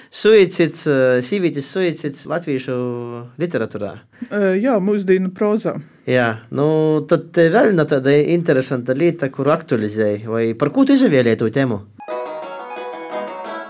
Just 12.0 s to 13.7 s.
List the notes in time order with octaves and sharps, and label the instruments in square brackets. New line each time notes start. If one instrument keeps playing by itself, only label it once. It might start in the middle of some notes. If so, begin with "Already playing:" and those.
Already playing: [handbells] G#5
[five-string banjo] F#4 B4 D#5
D#3
F#3 C#4
[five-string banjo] B3 [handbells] F#5
[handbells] G#5
[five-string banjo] F#4 B4
[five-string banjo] E3 [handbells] F#5
[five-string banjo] G#3 B3 D#4 F#4
F#3
A3 C#4 E4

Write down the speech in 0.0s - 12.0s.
Suicids, sīvītis suicids latviešu literatūrā. Jā, mūsdienu prozā. Jā, nu tad vēl viena tāda interesanta lieta, kuru aktualizēji, vai par ko tu izvēlēji to tēmu?